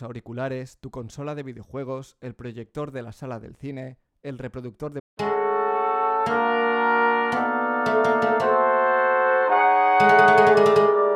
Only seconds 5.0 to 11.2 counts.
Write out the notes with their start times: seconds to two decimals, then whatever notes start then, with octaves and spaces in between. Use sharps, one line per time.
5.19 G#3 A3 C#4 F#4 A4
6.26 A#3 D4 F#4 A#4
7.32 B3 D#4 F#4 A4 D5 F5
7.86 A3
8.04 A#3
8.22 A3
8.40 A3 F#4 A4 C5
9.46 D#4 G#4 C#5 F#5
10.00 G#3
10.09 A3
10.18 G#3
10.28 A3
10.38 G#3
10.47 A3
10.53 G#3 E4 G4 A#4 D5
10.66 A3
10.76 G#3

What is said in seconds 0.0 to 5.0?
auriculares, tu consola de videojuegos, el proyector de la sala del cine, el reproductor de